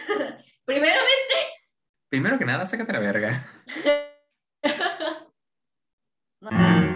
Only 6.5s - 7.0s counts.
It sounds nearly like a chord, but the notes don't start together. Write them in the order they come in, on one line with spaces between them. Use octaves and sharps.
A2 F2 F#3 F3 D#3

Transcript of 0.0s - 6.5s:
Primero, Primero que nada, sácate la verga. no